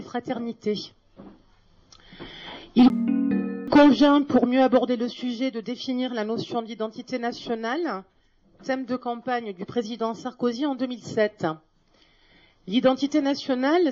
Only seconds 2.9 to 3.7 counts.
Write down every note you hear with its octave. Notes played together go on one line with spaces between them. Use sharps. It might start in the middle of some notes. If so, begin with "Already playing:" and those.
Already playing: G3 A#3 B3
C#4
G3 A#4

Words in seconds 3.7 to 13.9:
convient, pour mieux aborder le sujet, de définir la notion d'identité nationale, thème de campagne du président Sarkozy en 2007. L'identité nationale,